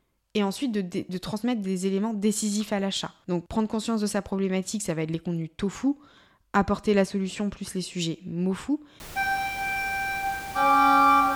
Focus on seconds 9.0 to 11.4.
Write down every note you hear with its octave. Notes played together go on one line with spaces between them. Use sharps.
G5
C#4 G5 D6